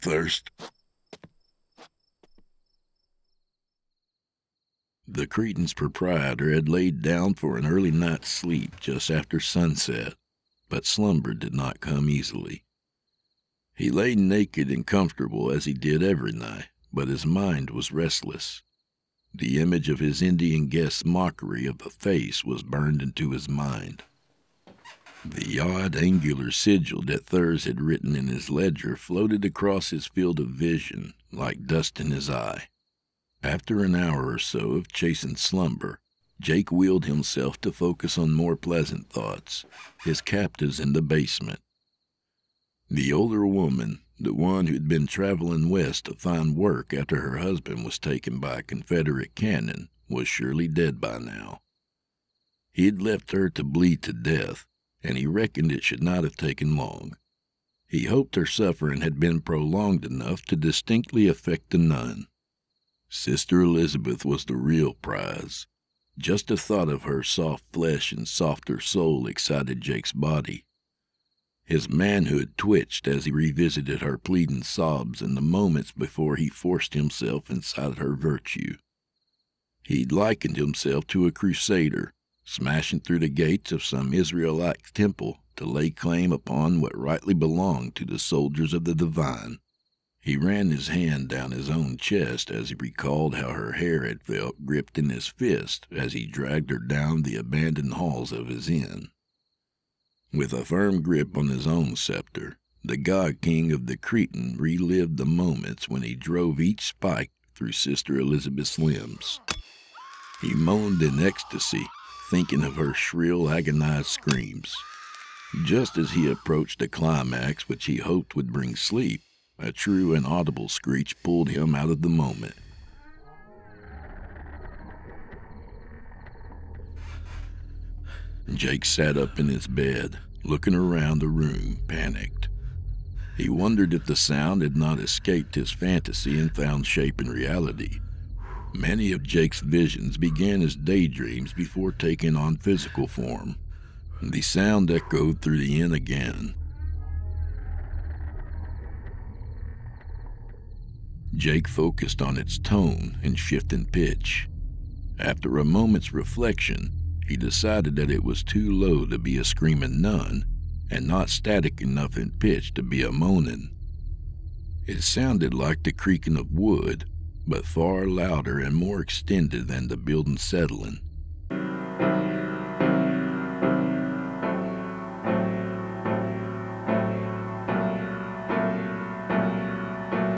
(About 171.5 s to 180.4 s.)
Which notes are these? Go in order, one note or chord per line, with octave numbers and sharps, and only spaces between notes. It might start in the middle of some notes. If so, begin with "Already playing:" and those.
Already playing: C2 C3 D#3 F#3 C4
C2 C3 D#3 F#3 C4
C2 C3 D#3 F#3 C4
C2 C3 D#3 F#3 C4
A1 A2 F#3 A3 C4
A1 A2 F#3 A3 C4
A1 A2 F#3 A3 C4
A1 A2 F#3 A3 C4
C2 A#2 F#3 A3
C2 A#2 F#3 A3
C2 A#2 F#3 A3
A#2 F#3 A3